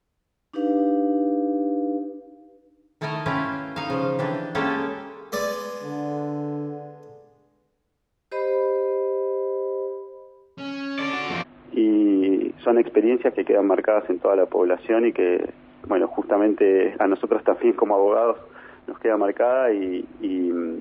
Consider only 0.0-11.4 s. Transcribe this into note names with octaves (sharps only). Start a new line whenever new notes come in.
D4 D#4 G4 B4 F5
D#3 A3 E4 A4 A#4 D#5
C#4 E4 F4 G4 B4
D#4 F5
C#3 F3
E3 D4 G4
G#3 A#3 C#4 G4 A4 B4
G#3 B3 D5
D3
G4 C5 D#5 B5
C#4
A4 D5
F#4
E2 F3 G#3 F4